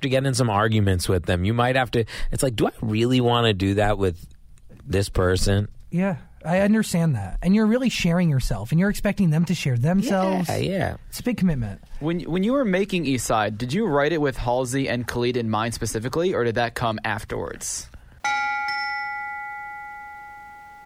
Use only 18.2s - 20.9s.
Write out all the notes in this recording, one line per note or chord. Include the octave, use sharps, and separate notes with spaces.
G#5 F6 B6 C#7
B6